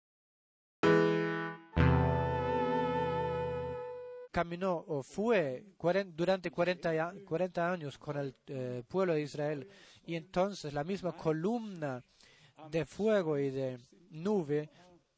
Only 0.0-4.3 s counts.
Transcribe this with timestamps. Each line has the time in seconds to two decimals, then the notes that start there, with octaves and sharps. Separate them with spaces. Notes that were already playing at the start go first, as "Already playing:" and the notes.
0.83 E3 G#3
1.77 E2 C3 A4 B4